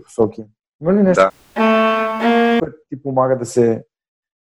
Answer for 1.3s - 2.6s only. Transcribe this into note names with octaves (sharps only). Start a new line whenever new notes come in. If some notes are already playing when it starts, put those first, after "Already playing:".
A3
A#3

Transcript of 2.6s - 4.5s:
което ти помага да се